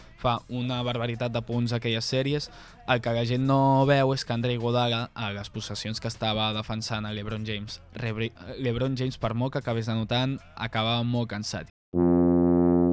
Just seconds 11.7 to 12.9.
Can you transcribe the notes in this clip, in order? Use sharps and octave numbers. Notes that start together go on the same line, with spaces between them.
F2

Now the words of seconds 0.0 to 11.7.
fa una barbaritat de punts a aquelles sèries. El que la gent no veu és que Andre Iguodala, a les possessions que estava defensant a LeBron James, LeBron James, per molt que acabés anotant, acabava molt cansat.